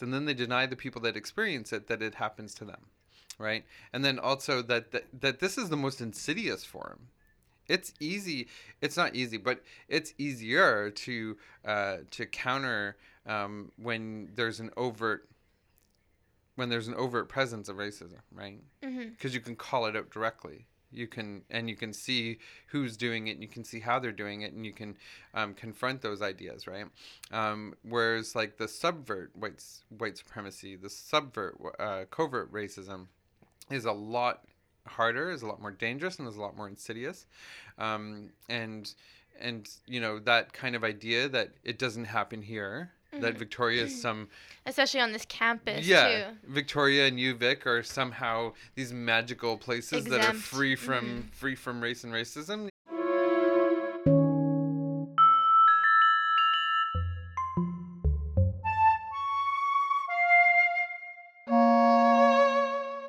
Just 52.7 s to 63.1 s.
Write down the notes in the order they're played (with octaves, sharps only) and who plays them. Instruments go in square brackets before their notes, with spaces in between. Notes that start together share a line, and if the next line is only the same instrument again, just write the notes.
[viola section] E4 F4 C#5
[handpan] D#3 C#4 C#5
[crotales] E6
G#6
A6
F#7
F7
F#7
[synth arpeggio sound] F2
C6
F3
D2
F#2
[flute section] A5
C#6
F5
[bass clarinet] A#3 [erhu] C#5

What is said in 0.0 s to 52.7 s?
And then they deny the people that experience it that it happens to them right? And then also that that, that this is the most insidious form. It's easy it's not easy but it's easier to uh, to counter um, when there's an overt when there's an overt presence of racism right? Because you can call it out directly. You can and you can see who's doing it and you can see how they're doing it and you can um, confront those ideas right? Um, whereas like the subvert white white supremacy the subvert uh, covert racism is a lot harder is a lot more dangerous and is a lot more insidious um, and and you know that kind of idea that it doesn't happen here that victoria is some Especially on this campus yeah, too. Victoria and UVic are somehow these magical places that are free from free from race and racism.